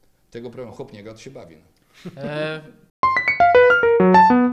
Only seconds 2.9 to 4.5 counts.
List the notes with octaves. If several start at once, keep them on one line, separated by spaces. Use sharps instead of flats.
C6
B6
C#7
F5
B4
F6
A#4
F#3
A5
B3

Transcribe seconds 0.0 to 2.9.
tego problemu. Chłop nie gra, to się bawi. No. E,